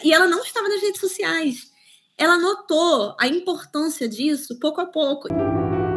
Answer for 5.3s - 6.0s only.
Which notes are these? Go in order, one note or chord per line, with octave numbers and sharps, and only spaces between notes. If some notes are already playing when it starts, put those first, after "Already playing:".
Already playing: A1 G2 E3 E4
G4
F#4
F#4